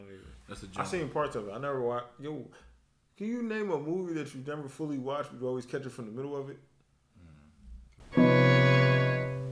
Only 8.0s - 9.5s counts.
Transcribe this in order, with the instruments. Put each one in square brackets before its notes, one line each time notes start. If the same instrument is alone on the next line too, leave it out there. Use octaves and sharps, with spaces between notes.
[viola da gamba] C3 B4 C#5 [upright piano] F3 B3 D#4